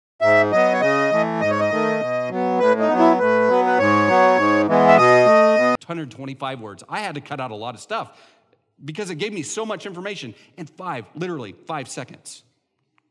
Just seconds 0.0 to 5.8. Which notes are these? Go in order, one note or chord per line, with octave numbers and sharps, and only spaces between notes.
G#2 E5
F#3 B3 D#5
C#5
C#3 D#5
E3 A3
G#2 D#5
C#5
D#5
D#3 A3
B2
F#3 B3
A2 B4
D#4
B3
F#3
E4
A2 B4
F#3 B3
B4
G#2 C#5
F#3 B3
G#2
E3 G#3 B3
E5
B2 D#5
A3
B2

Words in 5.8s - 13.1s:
125 words. I had to cut out a lot of stuff because it gave me so much information in five, literally five seconds.